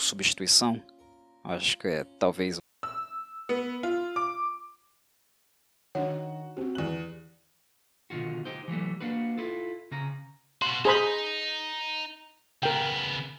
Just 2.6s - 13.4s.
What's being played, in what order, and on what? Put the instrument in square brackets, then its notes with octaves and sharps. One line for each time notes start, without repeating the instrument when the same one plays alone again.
[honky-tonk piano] E6
B3
F4
D6
[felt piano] D#3 [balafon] D4 C#5 [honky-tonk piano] F#4
[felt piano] C4 F#4 [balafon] G4
[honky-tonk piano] E2 F#7 [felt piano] D5 F#6
[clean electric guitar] B2 D3 D#3 F4 F#4
D#4 G4 C5
E3 F#3 G3 A3
A#3 D4 F#4 B4
E4 F4 A4
C#3 C#4 A#5
[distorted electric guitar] B2 F#4 [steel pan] C6
[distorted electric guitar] D#4 [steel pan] G#4 C5 B5
[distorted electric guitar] C#3 B3 [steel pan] A#4 G5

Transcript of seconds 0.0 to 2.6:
substituição, acho que é talvez